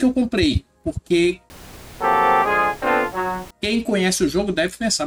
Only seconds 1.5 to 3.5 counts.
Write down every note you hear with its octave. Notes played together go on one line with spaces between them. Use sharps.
F3 F#3 A#3 C4 G4 A4
D3 F3 G#3 F4 G#4
B3 C4 D4 F4 A4
F#3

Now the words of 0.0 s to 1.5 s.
que eu comprei? Porque